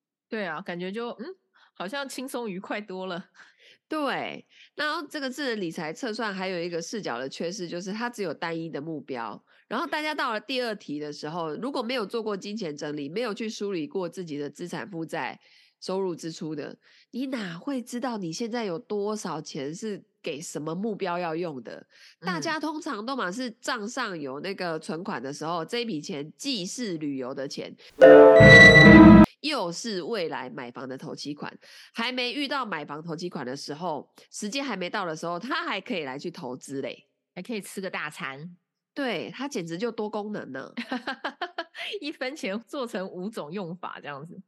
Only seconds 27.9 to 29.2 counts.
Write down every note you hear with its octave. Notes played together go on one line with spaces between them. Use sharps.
D3 C5 E5
A#1 D3 D#3 G3 B6
B1 A2 F3 G#3 D#4 E4